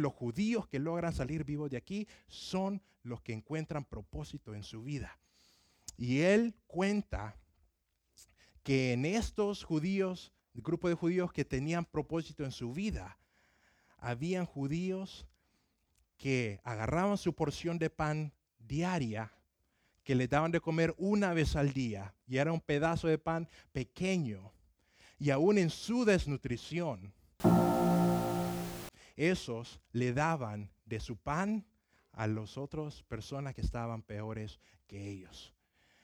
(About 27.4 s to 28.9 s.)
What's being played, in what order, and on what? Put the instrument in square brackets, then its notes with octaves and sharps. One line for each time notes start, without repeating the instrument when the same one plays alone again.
[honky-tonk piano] A#1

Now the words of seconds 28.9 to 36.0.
esos le daban de su pan a las otras personas que estaban peores que ellos.